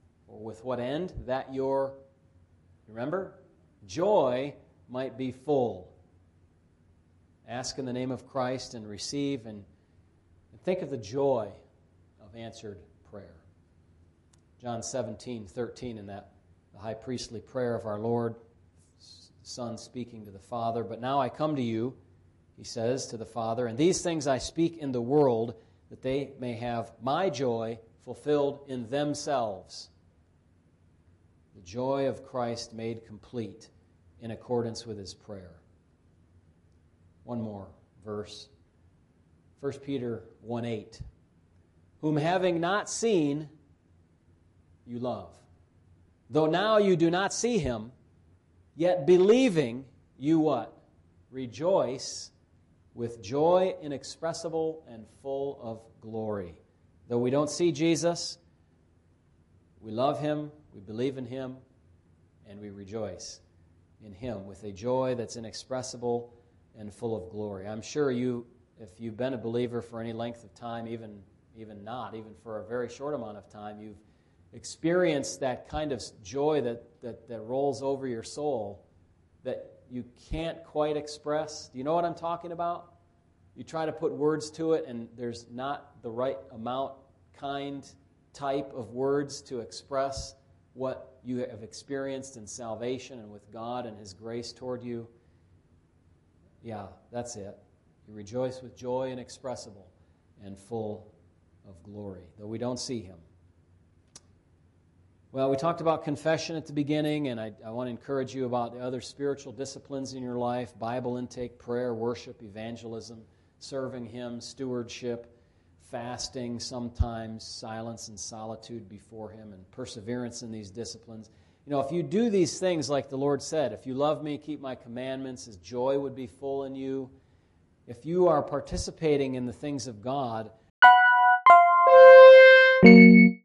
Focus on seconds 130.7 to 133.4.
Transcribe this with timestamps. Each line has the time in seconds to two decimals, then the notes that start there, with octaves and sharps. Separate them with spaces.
130.82 F#5 B5 F#6
131.46 F5 C6
131.89 C5
132.83 F#3 A#3 C#7